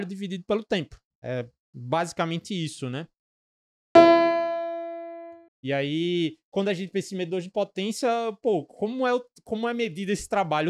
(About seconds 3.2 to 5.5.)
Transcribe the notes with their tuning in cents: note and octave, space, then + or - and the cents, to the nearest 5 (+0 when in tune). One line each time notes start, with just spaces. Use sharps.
E4 +35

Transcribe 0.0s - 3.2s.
dividido pelo tempo. É basicamente isso, né?